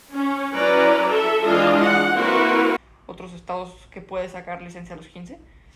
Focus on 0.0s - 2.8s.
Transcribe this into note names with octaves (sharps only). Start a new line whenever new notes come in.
C#4
F#3 C#4 E4 B4 D5 A#5
A4 E5
E3 G#3 D4 F4 D#5 F5
F#5
A#3 C4 E4 F#4 A#4 B4